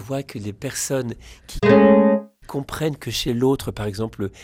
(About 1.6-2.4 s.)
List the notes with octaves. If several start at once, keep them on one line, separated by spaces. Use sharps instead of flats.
G#3 A3 C#4